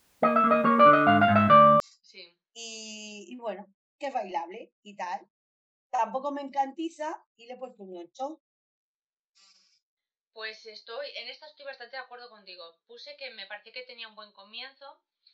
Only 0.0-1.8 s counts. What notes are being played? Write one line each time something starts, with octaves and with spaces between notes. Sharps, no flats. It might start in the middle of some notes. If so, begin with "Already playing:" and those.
A#3 D#5
E5
A#3
D#5
A#3 C#5
D5
D3
D#5
G#2 F5
F5
G#2
E5
D2 D5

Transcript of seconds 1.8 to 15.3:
Sí. y, y bueno, que es bailable y tal. Tampoco me encantiza y le he puesto un 8. Pues estoy, en esto estoy bastante de acuerdo contigo. Puse que me parecía que tenía un buen comienzo,